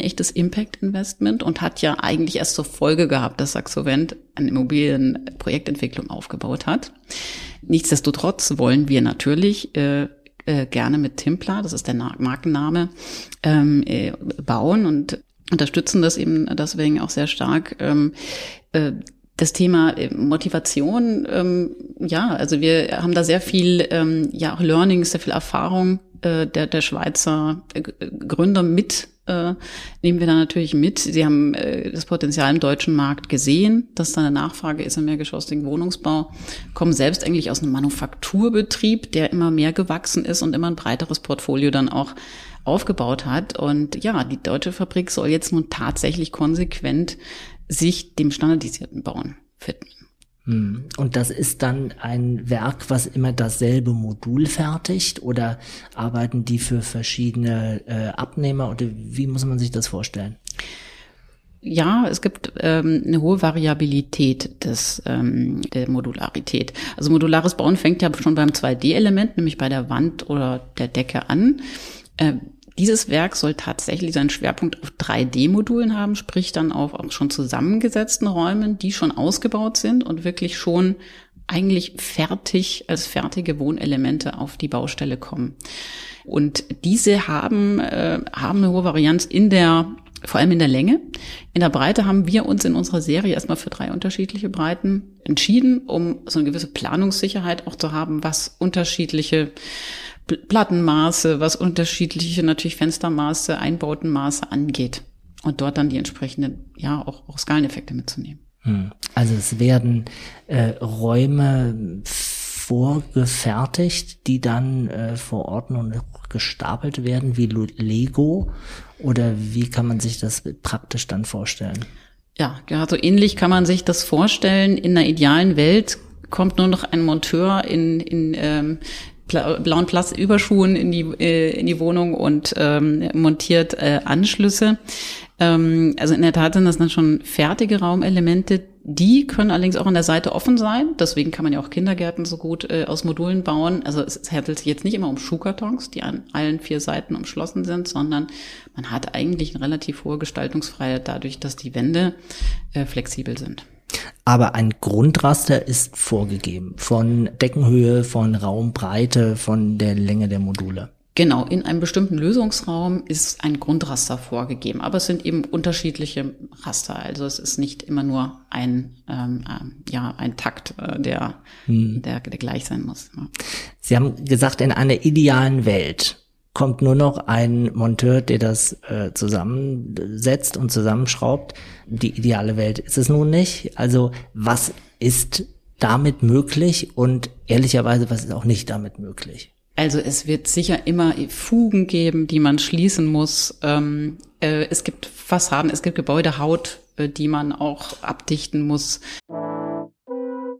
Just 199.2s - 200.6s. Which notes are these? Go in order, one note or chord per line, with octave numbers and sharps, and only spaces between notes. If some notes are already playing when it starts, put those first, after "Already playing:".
A2 E3 D4 E4
C4 B4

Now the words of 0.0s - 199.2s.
ein echtes Impact-Investment und hat ja eigentlich erst zur Folge gehabt, dass Saxovent eine Immobilienprojektentwicklung aufgebaut hat. Nichtsdestotrotz wollen wir natürlich äh, äh, gerne mit Timpler, das ist der Markenname, ähm, äh, bauen und unterstützen das eben deswegen auch sehr stark. Ähm, äh, das Thema äh, Motivation, ähm, ja, also wir haben da sehr viel, ähm, ja auch Learning, sehr viel Erfahrung äh, der, der Schweizer äh, Gründer mit, äh, nehmen wir da natürlich mit. Sie haben äh, das Potenzial im deutschen Markt gesehen, dass da eine Nachfrage ist im mehrgeschossigen Wohnungsbau, kommen selbst eigentlich aus einem Manufakturbetrieb, der immer mehr gewachsen ist und immer ein breiteres Portfolio dann auch aufgebaut hat. Und ja, die deutsche Fabrik soll jetzt nun tatsächlich konsequent sich dem standardisierten Bauen widmen. Hm. Und das ist dann ein Werk, was immer dasselbe Modul fertigt oder arbeiten die für verschiedene äh, Abnehmer oder wie muss man sich das vorstellen? Ja, es gibt ähm, eine hohe Variabilität des, ähm, der Modularität. Also modulares Bauen fängt ja schon beim 2D-Element, nämlich bei der Wand oder der Decke an. Äh, dieses Werk soll tatsächlich seinen Schwerpunkt auf 3D-Modulen haben, sprich dann auf schon zusammengesetzten Räumen, die schon ausgebaut sind und wirklich schon eigentlich fertig als fertige Wohnelemente auf die Baustelle kommen. Und diese haben, äh, haben eine hohe Varianz in der vor allem in der Länge. In der Breite haben wir uns in unserer Serie erstmal für drei unterschiedliche Breiten entschieden, um so eine gewisse Planungssicherheit auch zu haben, was unterschiedliche Plattenmaße, was unterschiedliche natürlich Fenstermaße, Einbautenmaße angeht. Und dort dann die entsprechenden, ja, auch, auch Skaleneffekte mitzunehmen. Hm. Also es werden äh, Räume vorgefertigt, die dann äh, vor Ort nun gestapelt werden wie Lego? Oder wie kann man sich das praktisch dann vorstellen? Ja, ja, so ähnlich kann man sich das vorstellen. In einer idealen Welt kommt nur noch ein Monteur in, in ähm, blauen Plastüberschuhen in die, äh, in die Wohnung und ähm, montiert äh, Anschlüsse. Ähm, also in der Tat sind das dann schon fertige Raumelemente, die können allerdings auch an der Seite offen sein. Deswegen kann man ja auch Kindergärten so gut äh, aus Modulen bauen. Also es handelt sich jetzt nicht immer um Schuhkartons, die an allen vier Seiten umschlossen sind, sondern man hat eigentlich eine relativ hohe Gestaltungsfreiheit dadurch, dass die Wände äh, flexibel sind. Aber ein Grundraster ist vorgegeben von Deckenhöhe, von Raumbreite, von der Länge der Module. Genau, in einem bestimmten Lösungsraum ist ein Grundraster vorgegeben, aber es sind eben unterschiedliche Raster. Also es ist nicht immer nur ein, ähm, äh, ja, ein Takt, äh, der, hm. der, der gleich sein muss. Ja. Sie haben gesagt, in einer idealen Welt kommt nur noch ein Monteur, der das äh, zusammensetzt und zusammenschraubt. Die ideale Welt ist es nun nicht. Also was ist damit möglich und ehrlicherweise, was ist auch nicht damit möglich? Also es wird sicher immer Fugen geben, die man schließen muss. Ähm, äh, es gibt Fassaden, es gibt Gebäudehaut, äh, die man auch abdichten muss.